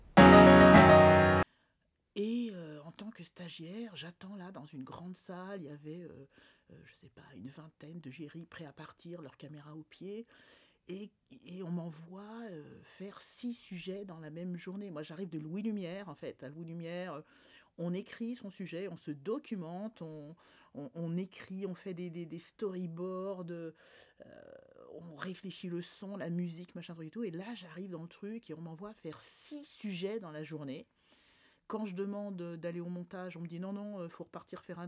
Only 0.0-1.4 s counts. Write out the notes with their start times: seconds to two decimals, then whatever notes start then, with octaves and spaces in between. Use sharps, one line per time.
0.17 E2 C#3 F#3 C#5
0.32 D#5
0.46 C#5
0.60 D#5
0.74 F#2 D#3 F#3 E5
0.89 D#5